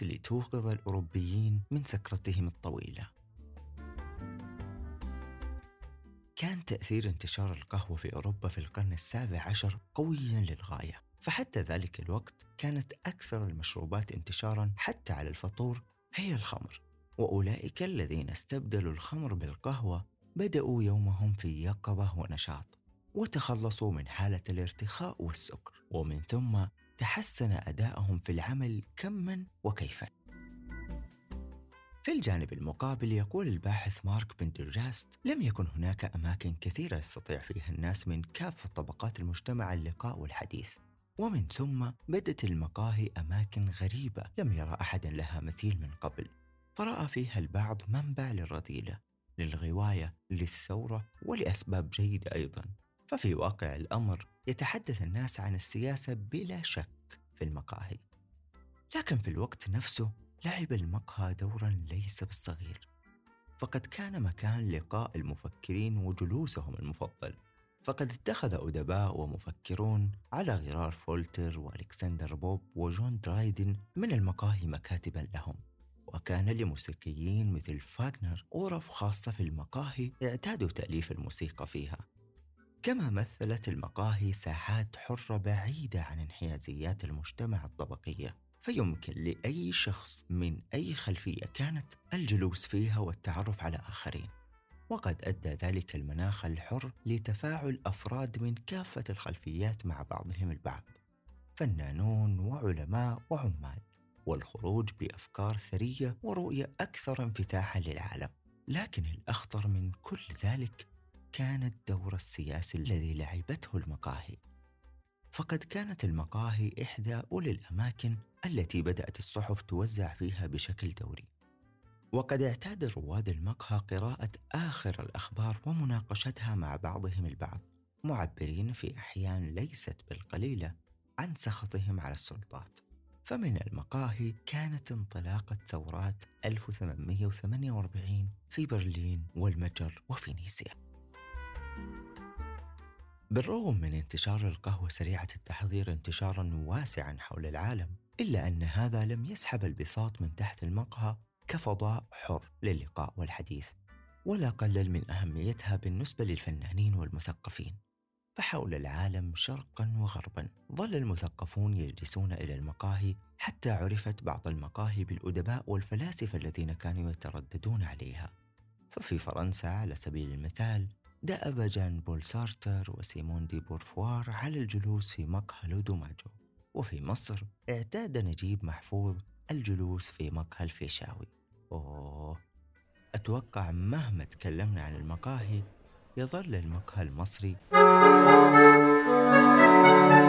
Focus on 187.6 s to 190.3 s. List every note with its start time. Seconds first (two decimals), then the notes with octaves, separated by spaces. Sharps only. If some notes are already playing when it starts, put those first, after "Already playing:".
187.73 F#3 G#4
188.00 D3 G#4
188.26 D3 G#4
188.52 D3 A4
188.79 D3
189.06 B3
189.31 D3 C#5
189.57 F#3 E5
189.84 D3 F#5
190.10 D3 A5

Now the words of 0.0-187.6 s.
لتوقظ الأوروبيين من سكرتهم الطويلة. كان تأثير انتشار القهوة في أوروبا في القرن السابع عشر قويا للغاية فحتى ذلك الوقت كانت أكثر المشروبات انتشارا حتى على الفطور هي الخمر وأولئك الذين استبدلوا الخمر بالقهوة بدأوا يومهم في يقظة ونشاط وتخلصوا من حالة الارتخاء والسكر ومن ثم تحسن أداءهم في العمل كما وكيفا. في الجانب المقابل يقول الباحث مارك بندرجاست لم يكن هناك أماكن كثيرة يستطيع فيها الناس من كافة طبقات المجتمع اللقاء والحديث. ومن ثم بدت المقاهي أماكن غريبة لم يرى أحد لها مثيل من قبل. فرأى فيها البعض منبع للرذيلة للغواية للثورة ولأسباب جيدة أيضا. ففي واقع الأمر يتحدث الناس عن السياسة بلا شك في المقاهي. لكن في الوقت نفسه لعب المقهى دورا ليس بالصغير. فقد كان مكان لقاء المفكرين وجلوسهم المفضل. فقد اتخذ أدباء ومفكرون على غرار فولتر وألكسندر بوب وجون درايدن من المقاهي مكاتبا لهم. وكان لموسيقيين مثل فاغنر غرف خاصة في المقاهي اعتادوا تأليف الموسيقى فيها. كما مثلت المقاهي ساحات حرة بعيدة عن انحيازيات المجتمع الطبقية فيمكن لأي شخص من أي خلفية كانت الجلوس فيها والتعرف على آخرين. وقد أدى ذلك المناخ الحر لتفاعل أفراد من كافة الخلفيات مع بعضهم البعض فنانون وعلماء وعمال والخروج بأفكار ثرية ورؤية أكثر انفتاحا للعالم. لكن الأخطر من كل ذلك كان الدور السياسي الذي لعبته المقاهي. فقد كانت المقاهي إحدى أولي الأماكن التي بدأت الصحف توزع فيها بشكل دوري. وقد اعتاد رواد المقهى قراءة آخر الأخبار ومناقشتها مع بعضهم البعض معبرين في أحيان ليست بالقليلة عن سخطهم على السلطات. فمن المقاهي كانت انطلاقة ثورات 1848 في برلين والمجر وفينيسيا بالرغم من انتشار القهوة سريعة التحضير انتشارا واسعا حول العالم إلا أن هذا لم يسحب البساط من تحت المقهى كفضاء حر للقاء والحديث ولا قلل من أهميتها بالنسبة للفنانين والمثقفين. فحول العالم شرقا وغربا ظل المثقفون يجلسون إلى المقاهي حتى عرفت بعض المقاهي بالأدباء والفلاسفة الذين كانوا يترددون عليها. ففي فرنسا على سبيل المثال دأب جان بول سارتر وسيمون دي بورفوار على الجلوس في مقهى لودوماجو وفي مصر اعتاد نجيب محفوظ الجلوس في مقهى الفيشاوي. أوه. أتوقع مهما تكلمنا عن المقاهي يظل المقهى المصري